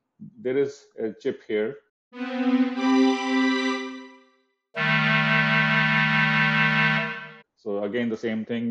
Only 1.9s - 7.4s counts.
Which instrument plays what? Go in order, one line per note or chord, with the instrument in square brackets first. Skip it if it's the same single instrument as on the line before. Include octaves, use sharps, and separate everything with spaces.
[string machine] B3 C4
C4 G4 B5 D6 B6
[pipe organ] D#3 G3 A3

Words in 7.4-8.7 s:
So again, the same thing.